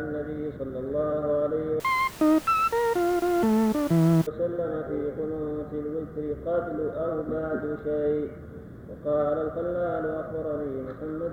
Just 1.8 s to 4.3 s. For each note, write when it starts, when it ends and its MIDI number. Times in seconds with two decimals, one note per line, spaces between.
1.85 2.07 84
2.21 2.38 63
2.47 2.67 88
2.72 2.93 70
2.95 3.19 65
3.22 3.42 65
3.43 3.72 57
3.74 3.87 62
3.90 4.21 52